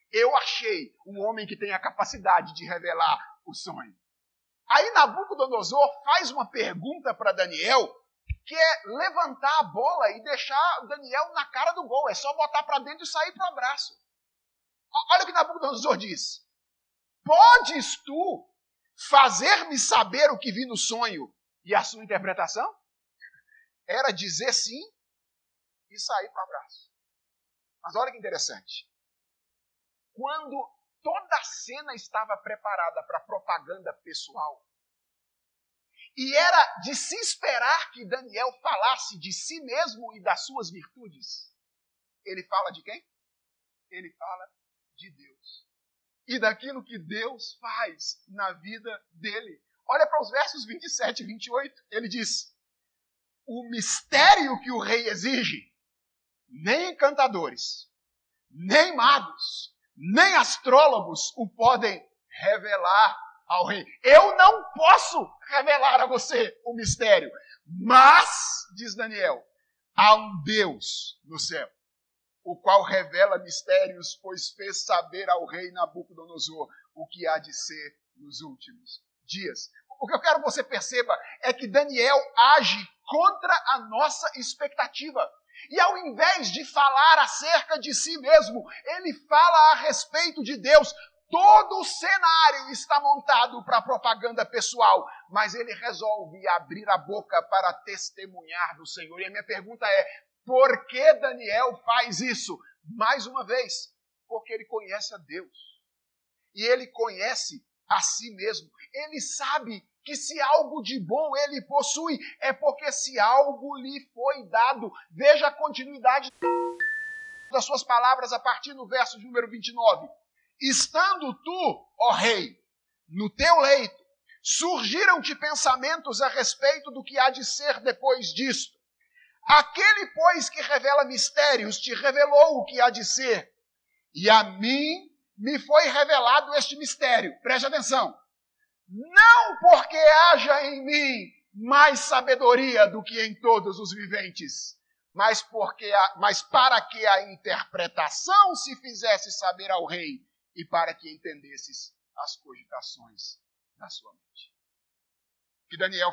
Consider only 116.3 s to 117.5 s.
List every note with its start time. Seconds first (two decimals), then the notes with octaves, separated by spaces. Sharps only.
116.42 F4 B4 A#5
116.80 A6